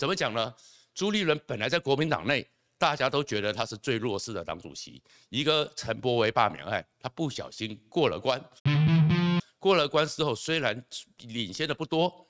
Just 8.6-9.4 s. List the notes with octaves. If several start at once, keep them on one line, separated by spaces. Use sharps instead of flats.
D3
E3
F3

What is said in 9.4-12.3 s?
过了关之后虽然领先的不多，